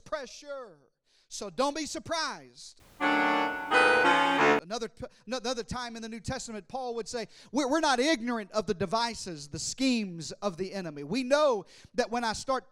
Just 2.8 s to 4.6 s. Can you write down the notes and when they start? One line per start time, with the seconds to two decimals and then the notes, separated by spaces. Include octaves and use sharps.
3.01 D#3 F#3 A3 C#4 D4
3.71 D2 A#2 C4 D#4 G#4 B4
4.03 F3 C#4
4.38 D2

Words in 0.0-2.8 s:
pressure. So don't be surprised.